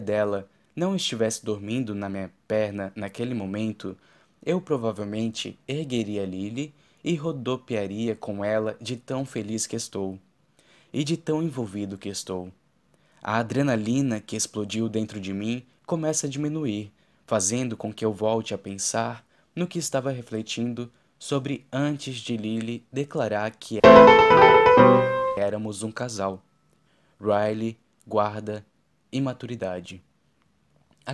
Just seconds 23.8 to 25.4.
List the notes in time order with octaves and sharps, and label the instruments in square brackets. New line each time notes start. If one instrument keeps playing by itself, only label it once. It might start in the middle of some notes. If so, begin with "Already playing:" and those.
[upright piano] E3 A3 C4 C5
B4
A4
A4
E3 B3 B4
G4
A4
B4
A4
B4
B2 G3 B3 C5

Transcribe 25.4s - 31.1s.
éramos um casal. Riley, guarda e maturidade. A